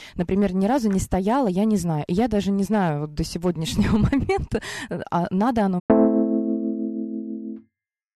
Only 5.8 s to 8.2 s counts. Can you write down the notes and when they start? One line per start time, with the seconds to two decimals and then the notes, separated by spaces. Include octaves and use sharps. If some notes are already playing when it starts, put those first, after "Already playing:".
5.90 A3 C4 E4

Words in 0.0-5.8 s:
например, ни разу не стояла, я не знаю. Я даже не знаю вот до сегодняшнего момента, а надо оно